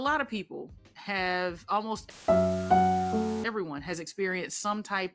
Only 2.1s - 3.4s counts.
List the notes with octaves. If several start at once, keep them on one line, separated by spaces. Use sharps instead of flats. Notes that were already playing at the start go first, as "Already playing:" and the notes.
F#2 E5
F#2 F#5
A3